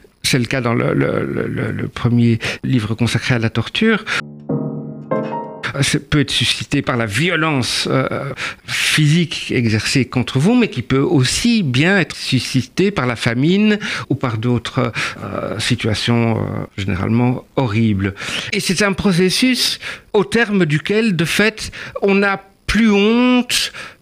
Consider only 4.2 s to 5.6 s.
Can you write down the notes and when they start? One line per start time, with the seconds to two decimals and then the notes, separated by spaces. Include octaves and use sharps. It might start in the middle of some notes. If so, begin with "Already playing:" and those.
Already playing: D2
4.49 D2 C3 D#3
5.11 C3 D#3 A3 C4 D#4 C5
5.32 A#5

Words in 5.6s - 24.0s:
ça peut être suscité par la violence euh, physique exercée contre vous, mais qui peut aussi bien être suscité par la famine ou par d'autres euh, situations euh, généralement horribles. Et c'est un processus au terme duquel, de fait, on n'a plus honte